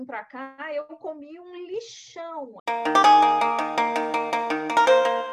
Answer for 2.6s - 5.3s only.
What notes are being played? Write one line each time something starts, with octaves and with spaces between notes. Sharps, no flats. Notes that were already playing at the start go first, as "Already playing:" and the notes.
A#3
D#3
G4
D#3 G#4
A#3
A#3
D#3
A#3
D#3
A#3
A#3
D#3
A#3
A#4
A#3 C5
A#3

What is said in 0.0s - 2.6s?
para cá, eu comi um lixão,